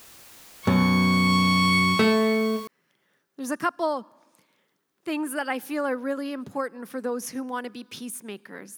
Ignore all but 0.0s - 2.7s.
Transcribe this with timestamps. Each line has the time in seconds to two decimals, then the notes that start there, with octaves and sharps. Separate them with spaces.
0.67 F#2 B2 C#6
1.99 A3